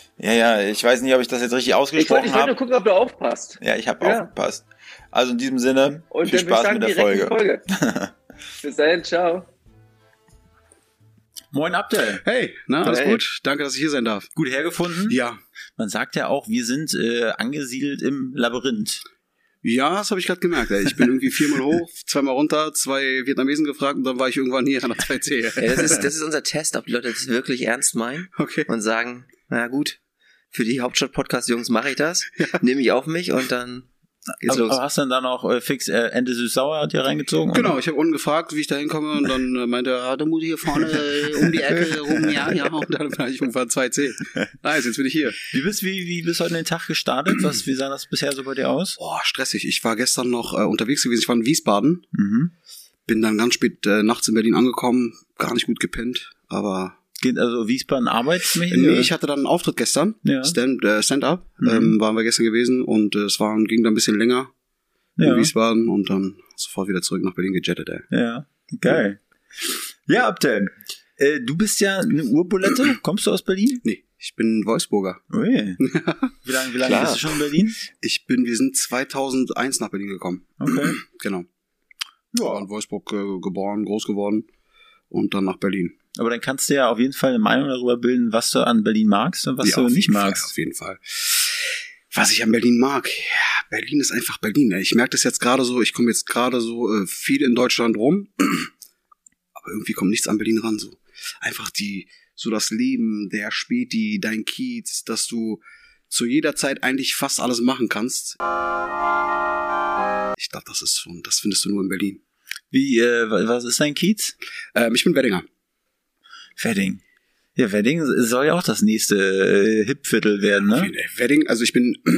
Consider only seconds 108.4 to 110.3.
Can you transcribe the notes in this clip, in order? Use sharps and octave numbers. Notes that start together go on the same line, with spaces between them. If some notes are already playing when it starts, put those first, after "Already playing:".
Already playing: G#3 C4 F4 D5
G#3 D4 F4 D#5
F5
F5
D#5
D#5
G5
G3 C4 D#4 G#5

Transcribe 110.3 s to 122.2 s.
Ich glaube, das ist schon, das findest du nur in Berlin. Wie, äh, wa- was ist dein Kiez? Ähm, ich bin Weddinger. Wedding. Ja, Wedding soll ja auch das nächste äh, Hipviertel werden, ne? Äh, Wedding, also ich bin,